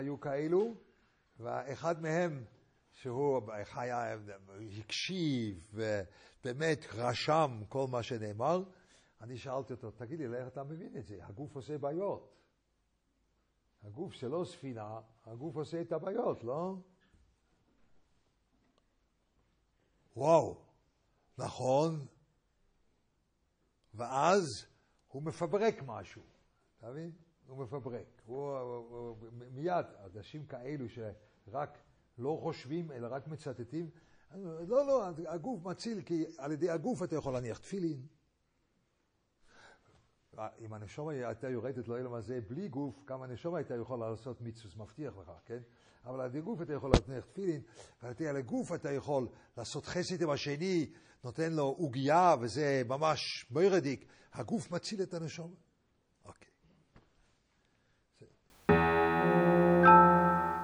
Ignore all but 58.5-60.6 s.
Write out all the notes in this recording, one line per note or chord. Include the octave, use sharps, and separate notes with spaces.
E2
F3
A5 E6 G6